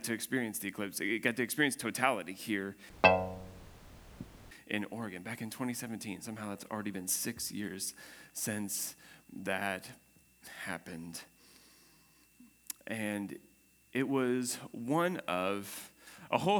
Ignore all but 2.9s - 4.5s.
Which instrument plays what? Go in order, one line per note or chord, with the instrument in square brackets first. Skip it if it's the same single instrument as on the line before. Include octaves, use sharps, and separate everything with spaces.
[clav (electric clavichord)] F#2 C5 E5